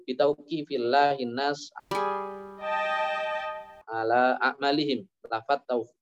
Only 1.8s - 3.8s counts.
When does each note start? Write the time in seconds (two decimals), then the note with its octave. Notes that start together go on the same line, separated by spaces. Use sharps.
1.91 G3 G#4
2.62 D#5 G5 A5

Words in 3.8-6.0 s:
ala a'malihim. Lafat